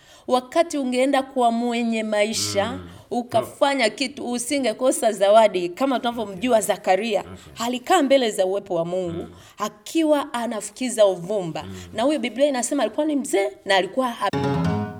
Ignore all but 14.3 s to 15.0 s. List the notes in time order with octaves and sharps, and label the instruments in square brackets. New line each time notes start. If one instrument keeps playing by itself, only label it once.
[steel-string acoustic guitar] C#3
C#3
E2
G#2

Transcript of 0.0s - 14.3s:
wakati ungeenda kwa mwenye maisha ukafanya kitu, usingekosa zawadi. Kama tunavyomjua Zakaria, alikaa mbele za uwepo wa Mungu akiwa anafukiza uvumba, na huyo Biblia inasema alikuwa ni mzee na alikuwa